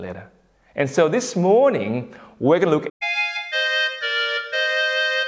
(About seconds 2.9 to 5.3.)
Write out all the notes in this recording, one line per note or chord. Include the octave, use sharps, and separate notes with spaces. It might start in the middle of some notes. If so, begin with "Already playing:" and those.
F5 G#5
C5 D#5
A#4 D5
C5 D#5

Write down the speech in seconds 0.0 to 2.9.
letter. And so this morning, we're going to